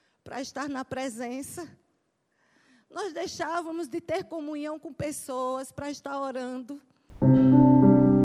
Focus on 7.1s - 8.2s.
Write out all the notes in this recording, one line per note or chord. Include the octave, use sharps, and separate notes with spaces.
C3
D4
G3